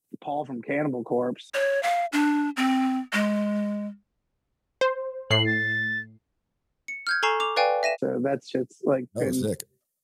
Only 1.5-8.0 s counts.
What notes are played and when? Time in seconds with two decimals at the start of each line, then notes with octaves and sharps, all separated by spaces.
1.54 C#5
1.83 F5
2.13 D4
2.57 C4
3.13 G#3
4.81 C5
5.30 A2 C7 F#7
5.46 A6
6.88 C#7
7.07 F6 G6 G#6
7.23 A4 G#5 A#5 C#6 C7 E7
7.40 D6 F7
7.56 B4 D5 F5 G5 G#5
7.83 E5 A#6 D#7 E7